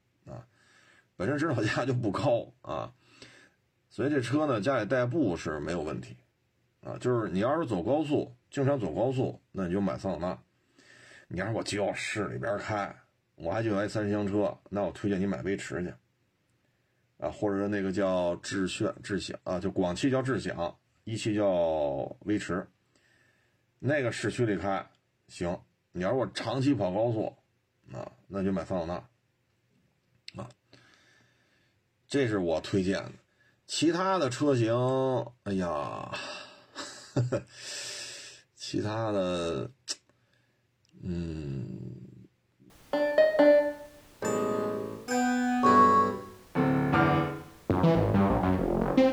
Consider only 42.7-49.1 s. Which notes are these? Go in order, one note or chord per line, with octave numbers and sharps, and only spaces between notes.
D4
D#5
D4
A1 B2 G3 G#3 A5
B3 F#5 G5
B1 G2 E4 C#6
D1 C3 C4 A4
F#1 E2 D3 D6 F6
F#2
E3
G#1
G2
A#1
F#2
F1
F#1
C4